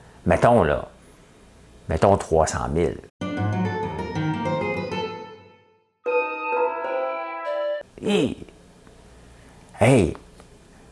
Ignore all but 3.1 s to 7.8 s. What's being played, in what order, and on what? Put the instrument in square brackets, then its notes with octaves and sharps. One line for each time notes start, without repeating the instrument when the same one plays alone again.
[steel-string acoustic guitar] D4
G#2
F#3
A4
D#2
A#4
D#3
A#3
C5
G#4
B4
A4
[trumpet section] D#4 D#6 [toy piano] B4 [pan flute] A5
[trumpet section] E4 [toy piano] B4 A#5
[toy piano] C5 [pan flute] G5
[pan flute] D5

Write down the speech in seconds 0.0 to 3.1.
Mettons, là. Mettons 300 000.